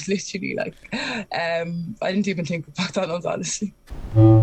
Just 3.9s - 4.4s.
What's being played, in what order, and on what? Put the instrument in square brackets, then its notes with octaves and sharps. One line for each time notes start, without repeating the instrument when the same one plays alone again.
[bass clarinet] A2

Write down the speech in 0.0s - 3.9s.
Literally, like, um, I didn't even think about McDonald's honestly.